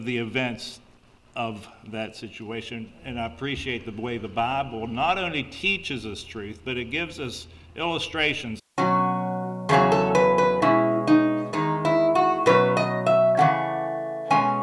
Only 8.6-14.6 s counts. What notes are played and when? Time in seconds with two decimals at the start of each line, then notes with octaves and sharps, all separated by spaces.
8.78 B2 F#3 C#4 F#4
9.69 E2 C#3 F#3 C#4 G#4
9.92 A4
10.15 B4
10.38 B4
10.62 B2 G#3 C#4 E4
11.07 D#4
11.53 E2 D#3 G#3 D#4
11.85 E4
12.15 F#4
12.46 B2 F#3 C#4 B4
12.77 D#5
13.06 E5
13.37 C#3 E3 A3 C#4 F#5
14.30 B2 G#3 C#4 G#5